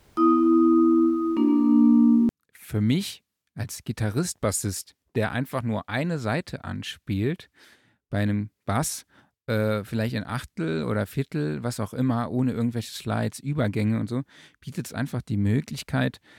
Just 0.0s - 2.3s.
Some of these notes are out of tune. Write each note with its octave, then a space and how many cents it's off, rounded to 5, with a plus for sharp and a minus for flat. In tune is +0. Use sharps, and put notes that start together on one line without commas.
B3 +10 E4 +0 D#6 +0
A#3 +0 D4 +0 F#4 +0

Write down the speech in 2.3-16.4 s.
für mich als Gitarrist, Bassist, der einfach nur eine Seite anspielt bei einem Bass, äh, vielleicht ein Achtel oder Viertel, was auch immer, ohne irgendwelche Slides, Übergänge und so, bietet es einfach die Möglichkeit,